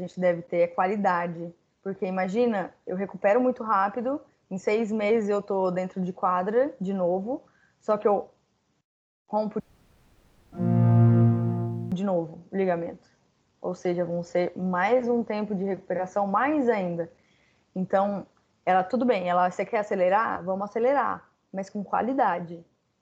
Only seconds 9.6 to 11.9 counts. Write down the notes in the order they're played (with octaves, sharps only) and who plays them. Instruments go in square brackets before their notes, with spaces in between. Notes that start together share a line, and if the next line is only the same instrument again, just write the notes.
[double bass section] A#2 F3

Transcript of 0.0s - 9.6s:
gente deve ter, é qualidade. Porque imagina, eu recupero muito rápido, em seis meses eu tô dentro de quadra de novo, só que eu rompo